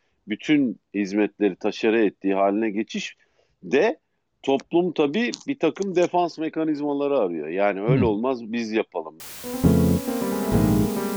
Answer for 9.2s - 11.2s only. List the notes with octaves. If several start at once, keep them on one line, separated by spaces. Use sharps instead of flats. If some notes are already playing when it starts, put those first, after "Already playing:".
B3
C4
F2 C#3 F3 A3 B3 C#4
A#3 C4
G3
G#3
A3
A#1 G#2 D#3 G#3 A#3
G3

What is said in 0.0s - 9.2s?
bütün hizmetleri taşere ettiği haline geçiş de toplum tabii bir takım defans mekanizmaları arıyor. Yani öyle olmaz biz yapalım.